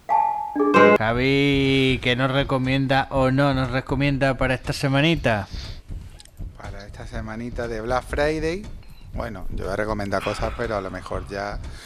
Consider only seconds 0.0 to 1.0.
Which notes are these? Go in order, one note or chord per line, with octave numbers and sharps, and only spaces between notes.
F5 G#5 A5
D4 G#4
G#3 B4 C5